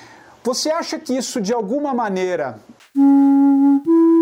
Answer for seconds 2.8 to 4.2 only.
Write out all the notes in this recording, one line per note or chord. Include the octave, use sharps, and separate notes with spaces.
C#4
E4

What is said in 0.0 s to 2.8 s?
Você acha que isso de alguma maneira